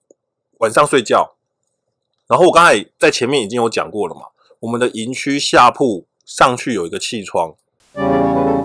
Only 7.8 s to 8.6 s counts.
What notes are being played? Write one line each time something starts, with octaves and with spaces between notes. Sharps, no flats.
E2 C#3 G3 C#4 D5
D5
C#5
B4
A4